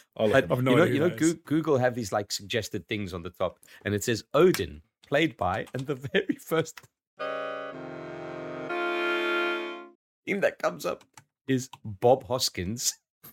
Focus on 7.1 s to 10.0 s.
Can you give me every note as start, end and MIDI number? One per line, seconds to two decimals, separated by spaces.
7.19 7.70 49
7.19 7.70 55
7.19 7.70 71
7.19 7.70 73
7.19 7.70 75
7.72 8.66 41
7.72 8.66 48
7.72 8.66 51
8.68 9.90 57
8.68 9.90 61
8.68 9.90 63
8.68 9.90 65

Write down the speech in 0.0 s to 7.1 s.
I'll But I've no you know, idea you know, that is. Google have these like suggested things on the top, and it says Odin played by, and the very first